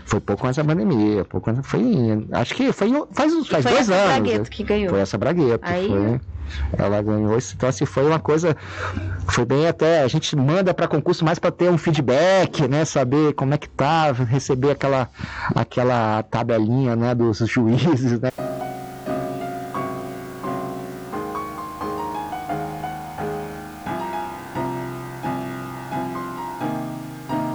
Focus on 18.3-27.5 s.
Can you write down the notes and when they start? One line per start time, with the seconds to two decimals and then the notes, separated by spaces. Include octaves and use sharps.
18.38 C#2 C3 F#3 D#5
18.61 F#5
19.06 C#2 C3 F#3 D#5
19.41 F5
19.74 C#2 C3 F#3 C#6
20.43 C#2 C3 F#3 C6
21.12 D#2 D#3 G#3 C6
21.35 C#6
21.58 C6
21.80 D#2 D#3 G#3 C6
21.98 A#5
22.15 G#5
22.32 F#5
22.49 D#2 D#3 G#3 F5
22.83 F#5
23.18 D#2 D#3 G#3
23.86 C2 C3 F3 G#5
24.00 A#5
24.13 G#5
24.55 C2 C3 F3 A#5
25.23 C2 C3 F3 G#5
25.92 C2 C3 F3 G#5
26.15 C6
26.37 A#5
26.61 C3 D#3 A#3 D#4 G#5
27.29 C3 D#3 A#3 D#4 A#5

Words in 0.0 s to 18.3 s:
Foi pouco antes da pandemia. Pouco antes, foi, acho que foi faz, faz foi dois essa anos. Bragueto que ganhou. Foi essa Bragueto. Aí... Foi ela ganhou isso. Então, assim, foi uma coisa. Foi bem até. A gente manda para concurso mais para ter um feedback, né? Saber como é que tá, receber aquela, aquela tabelinha, né? Dos juízes, né?